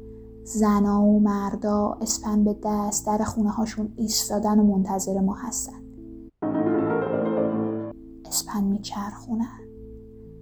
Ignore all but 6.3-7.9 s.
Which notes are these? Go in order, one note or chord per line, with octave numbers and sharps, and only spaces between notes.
A1 D#4
A2 D#4
F4
A1 A4
A2 A#4
A1 C5
D5
A2 C5
A1 D5
A2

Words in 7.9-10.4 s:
اسپن میچرخونن